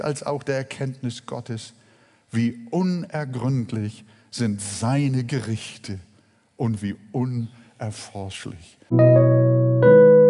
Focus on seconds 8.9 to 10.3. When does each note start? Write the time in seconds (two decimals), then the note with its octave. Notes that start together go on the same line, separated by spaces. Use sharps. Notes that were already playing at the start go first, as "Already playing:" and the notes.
Already playing: B2 F#3 B3 E4
8.99 D#5
9.16 C#5
9.82 D#3 G#3 D#4 B4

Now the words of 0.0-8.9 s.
als auch der Erkenntnis Gottes, wie unergründlich sind seine Gerichte und wie unerforschlich